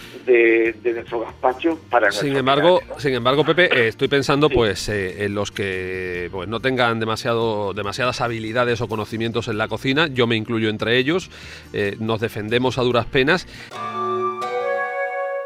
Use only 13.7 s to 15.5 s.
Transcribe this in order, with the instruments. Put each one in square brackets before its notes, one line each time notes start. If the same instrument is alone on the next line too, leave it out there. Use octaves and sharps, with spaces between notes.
[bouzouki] A2 F#4 F5 [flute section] D6
[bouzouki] B4 F#5 G5
[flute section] C#5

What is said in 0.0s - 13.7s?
de, de nuestro gazpacho para Sin embargo, sin embargo, Pepe, eh, estoy pensando Sí. pues eh, en los que pues no tengan demasiado demasiadas habilidades o conocimientos en la cocina. Yo me incluyo entre ellos. eh, nos defendemos a duras penas,